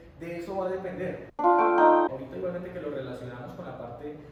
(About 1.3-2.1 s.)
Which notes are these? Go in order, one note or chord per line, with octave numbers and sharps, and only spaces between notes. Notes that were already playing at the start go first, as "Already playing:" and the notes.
D4 F4
A3 G5
D#4 G5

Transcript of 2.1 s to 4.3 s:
Ahorita igualmente que lo relacionamos con la parte